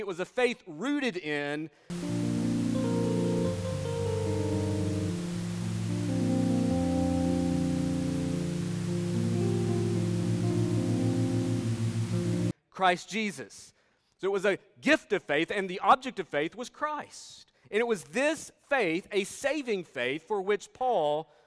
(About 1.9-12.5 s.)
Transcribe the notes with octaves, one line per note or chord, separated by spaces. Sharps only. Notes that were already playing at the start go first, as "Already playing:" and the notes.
Already playing: F3
D4
A#2
A#3
A#2
C4
A#2
C5
A#4
F3
A4
F3
A#4
G2 C5
C5
D3
A#4
G2
A4
G2 D#4
D4
G2 D#4
F3
F3
A2
A2
F3 D4
C4
F3 A#3
C4
F3
A#3
F2 C4
D4
F2 C4
F3
D3
D3
D3
F3
A2
F3
A2 A#3
F4
A2 G4
A2 F4
F3 D#4
A#2 D4
F4
A#2 D#4
A#2 C4
A#3
A#2 C4
A#2
A2
F3
F3
D#4
D4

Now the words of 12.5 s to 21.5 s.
Christ Jesus. So it was a gift of faith, and the object of faith was Christ. And it was this faith, a saving faith, for which Paul